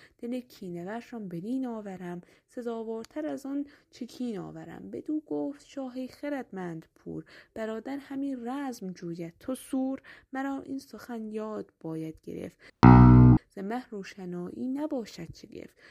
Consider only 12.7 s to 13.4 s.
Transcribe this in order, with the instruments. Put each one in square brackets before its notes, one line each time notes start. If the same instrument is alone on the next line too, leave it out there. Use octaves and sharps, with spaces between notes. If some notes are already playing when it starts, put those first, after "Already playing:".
[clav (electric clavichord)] B1